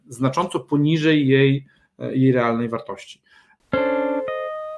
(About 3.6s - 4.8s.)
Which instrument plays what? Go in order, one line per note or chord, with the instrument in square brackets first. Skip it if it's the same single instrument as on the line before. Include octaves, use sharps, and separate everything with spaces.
[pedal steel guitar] C#4 D4 [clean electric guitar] A4 C5
[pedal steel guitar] D#5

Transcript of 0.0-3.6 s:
znacząco poniżej jej, e, jej realnej wartości.